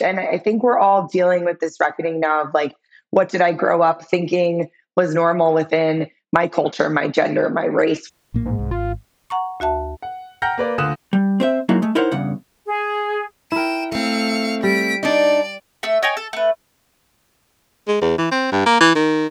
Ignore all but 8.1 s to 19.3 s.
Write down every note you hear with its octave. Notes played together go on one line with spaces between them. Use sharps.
A#1 A2 A#3
G#2
C2
G#1 F4
F#5 A#5 C#6
D2 F#4 E5 A5
F#5
F#5 G5 A#5 F6 G6 A#6
A#3 B4 D5
D2 D3 F4 D#6 F#6 E7
G3
C4 C5 E5
F#3 G#3 A#3 D#4 E4 F#4
G#3 A3
D#4 E4 A#4 C5 C#5 F#5
E2 G2 C#3 F#5
G#4
E4 A#4 G5 E7
A3 C4 F5 C#7
G3 B6 D7
D4 D#4 D5
A3 E5
C#5 D#5 G5 G#5
A4
A3 B4
G#3
E2
E3
C4
G2
A#3
E3
D#3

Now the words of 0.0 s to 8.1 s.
And I think we're all dealing with this reckoning now of like, what did I grow up thinking was normal within my culture, my gender, my race,